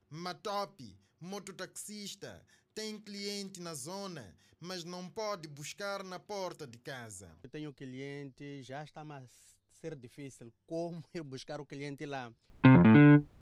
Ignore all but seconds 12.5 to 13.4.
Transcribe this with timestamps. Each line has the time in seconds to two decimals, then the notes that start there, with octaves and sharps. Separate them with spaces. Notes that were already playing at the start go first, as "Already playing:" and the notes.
12.65 C3
12.75 F2
12.85 A2
12.94 D3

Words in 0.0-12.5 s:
Matopi, mototaxista, tem cliente na zona, mas não pode buscar na porta de casa. Eu tenho cliente, já está a ser difícil. Como eu buscar o cliente lá?